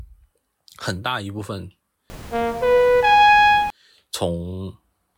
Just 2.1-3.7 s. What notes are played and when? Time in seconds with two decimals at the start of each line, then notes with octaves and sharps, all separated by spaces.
2.32 A#3
2.62 B4
3.03 G#5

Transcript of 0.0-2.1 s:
很大一部分